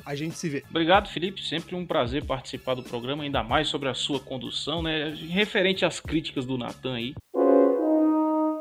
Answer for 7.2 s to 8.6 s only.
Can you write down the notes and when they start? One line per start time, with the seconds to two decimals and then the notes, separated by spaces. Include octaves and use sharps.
7.35 C#4 F4 F#4 G#4 B4 C5
7.79 D#4